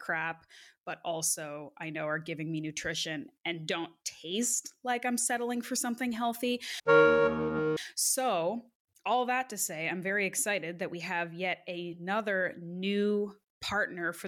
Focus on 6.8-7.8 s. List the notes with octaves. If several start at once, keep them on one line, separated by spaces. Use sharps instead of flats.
D#3 A#4 C#5
D#2
D#2
D#3
D#3